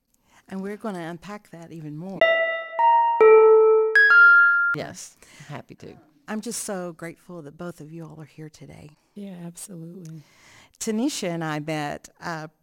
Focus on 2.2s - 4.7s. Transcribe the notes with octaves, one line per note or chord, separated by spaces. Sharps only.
E5
A#5
A4
G#6
F6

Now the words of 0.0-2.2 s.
And we're going to unpack that even more.